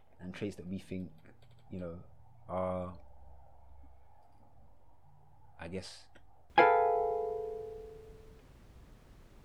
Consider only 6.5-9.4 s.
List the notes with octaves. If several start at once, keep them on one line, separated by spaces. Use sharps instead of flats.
G#4 A4 B4 F5 G5 G#5